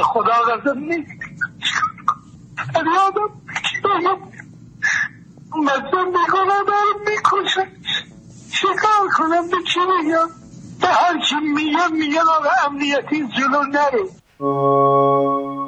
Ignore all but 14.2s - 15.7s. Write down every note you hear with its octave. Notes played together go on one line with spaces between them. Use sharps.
C#3 C#6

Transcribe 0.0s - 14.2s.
خدا غضب نیست. یادم مثلا می‌کنم دارم می‌کشم چکار کنم؟ به چی میگم؟ به هر چی میگم میگم آقا امنیتی جلو نره.